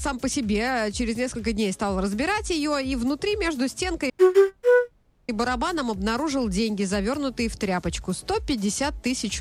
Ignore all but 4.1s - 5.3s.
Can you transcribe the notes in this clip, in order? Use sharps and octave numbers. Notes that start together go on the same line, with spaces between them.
F#4
G4
B4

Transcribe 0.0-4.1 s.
сам по себе э, через несколько дней стал разбирать ее, и внутри между стенкой